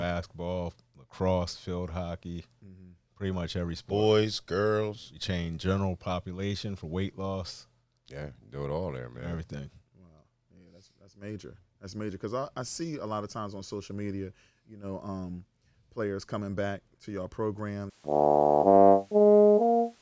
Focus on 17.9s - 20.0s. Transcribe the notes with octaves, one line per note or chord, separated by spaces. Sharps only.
D2
G2
G#3
A#3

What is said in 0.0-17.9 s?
basketball, lacrosse, field hockey, pretty much every sport. Boys, girls. You train general population for weight loss, Yeah, do it all there, man. everything. Wow, yeah, that's that's major. That's major because I, I see a lot of times on social media, you know, um, players coming back to your program.